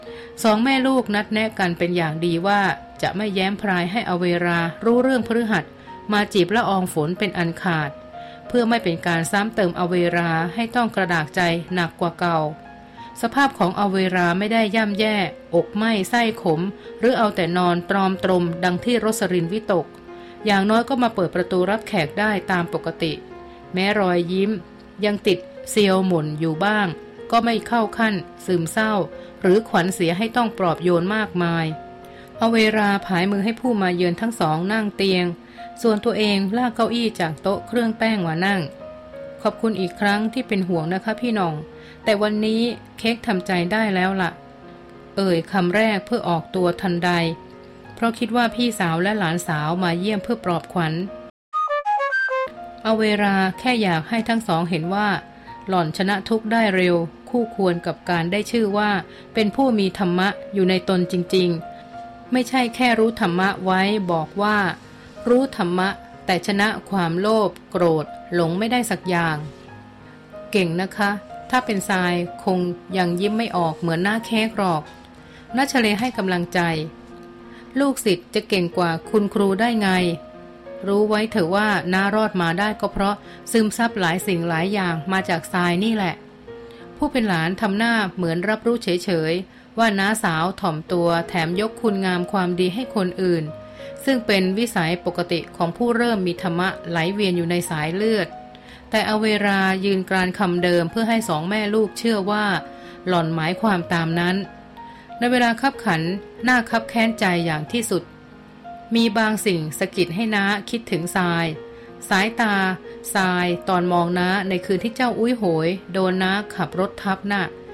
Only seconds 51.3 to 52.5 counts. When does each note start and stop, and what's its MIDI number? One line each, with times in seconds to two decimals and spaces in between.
51.54 51.67 87
51.69 51.79 74
51.85 51.96 80
51.99 52.10 73
52.11 52.29 91
52.30 52.44 72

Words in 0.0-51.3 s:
สองแม่ลูกนัดแนะกันเป็นอย่างดีว่าจะไม่แย้มพรายให้อเวรารู้เรื่องพฤหัสมาจีบละอองฝนเป็นอันขาดพื่อไม่เป็นการซ้ำเติมอเวราให้ต้องกระดากใจหนักกว่าเก่าสภาพของอเวราไม่ได้ย่ำแย่อกไหม้ไส้ขมหรือเอาแต่นอนตรอมตรม ดังที่รสรินวิตกอย่างน้อยก็มาเปิดประตูรับแขกได้ตามปกติแม้รอยยิ้มยังติดเซียวหม่นอยู่บ้างก็ไม่เข้าขั้นซึมเศร้าหรือขวัญเสียให้ต้องปลอบโยนมากมายเอาเวลาผายมือให้ผู้มาเยือนทั้งสองนั่งเตียงส่วนตัวเองลากเก้าอี้จากโต๊ะเครื่องแป้งมานั่งขอบคุณอีกครั้งที่เป็นห่วงนะคะพี่น้องแต่วันนี้เค้กทำใจได้แล้วละ่ะเอ่ยคำแรกเพื่อออกตัวทันใดเพราะคิดว่าพี่สาวและหลานสาวมาเยี่ยมเพื่อปลอบขวัญ